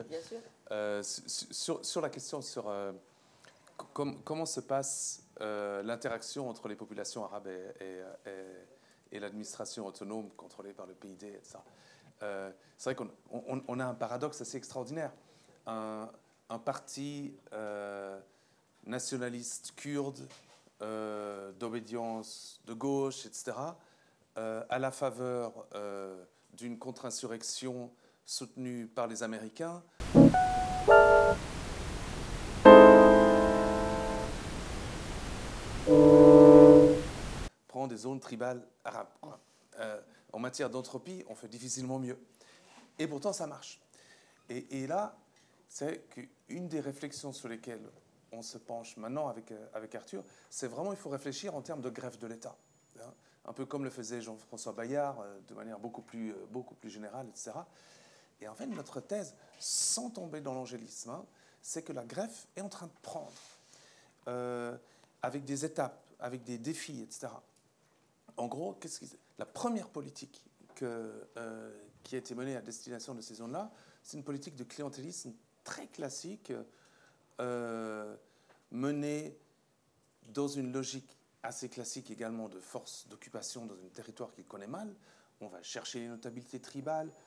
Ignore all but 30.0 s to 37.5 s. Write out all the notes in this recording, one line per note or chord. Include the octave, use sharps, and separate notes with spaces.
C3 E3 A#3 C4 C#4 D#4
F#5
G#4 A#4 D5 E5 A5 F6
G#3 C4 D#4 E4 A4 C5
D3 D4 D#4 B4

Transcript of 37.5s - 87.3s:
prend des zones tribales arabes. Euh, en matière d'entropie, on fait difficilement mieux. Et pourtant, ça marche. Et, là, c'est qu'une des réflexions sur lesquelles on se penche maintenant avec, avec Arthur, c'est vraiment il faut réfléchir en termes de greffe de l'État. hein. Un peu comme le faisait Jean-François Bayard, de manière beaucoup plus, beaucoup plus générale, etc. Et en fait, notre thèse, sans tomber dans l'angélisme, hein, c'est que la greffe est en train de prendre, euh, avec des étapes, avec des défis, etc. En gros, la première politique que, euh, qui a été menée à destination de ces zones-là, c'est une politique de clientélisme très classique, euh, menée dans une logique assez classique également de force d'occupation dans un territoire qu'il connaît mal. On va chercher les notabilités tribales,